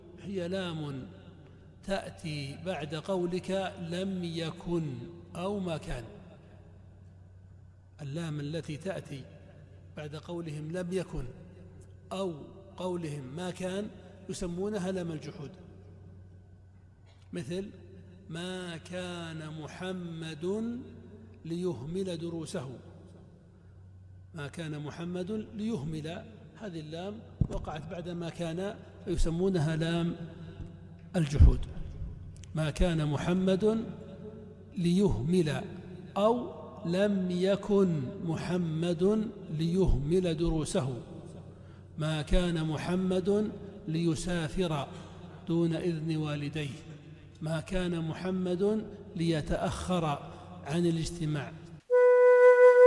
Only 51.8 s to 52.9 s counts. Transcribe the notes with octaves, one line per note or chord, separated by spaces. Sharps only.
B4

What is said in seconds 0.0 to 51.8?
هي لام تأتي بعد قولك لم يكن أو ما كان. اللام التي تأتي بعد قولهم لم يكن أو قولهم ما كان يسمونها لام الجحود. مثل ما كان محمد ليهمل دروسه. ما كان محمد ليهمل. هذه اللام وقعت بعد ما كان فيسمونها لام الجحود. ما كان محمد ليهمل أو لم يكن محمد ليهمل دروسه. ما كان محمد ليسافر دون إذن والديه. ما كان محمد ليتأخر عن الاجتماع.